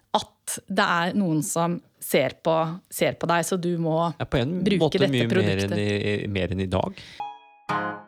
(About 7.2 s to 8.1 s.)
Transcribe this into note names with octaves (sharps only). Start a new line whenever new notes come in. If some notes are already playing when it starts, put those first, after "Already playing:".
Already playing: G#5
G#2 F3 G#3